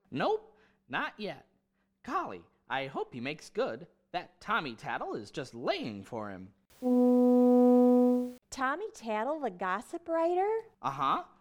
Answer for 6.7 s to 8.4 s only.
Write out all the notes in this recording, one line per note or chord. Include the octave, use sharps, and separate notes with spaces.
B3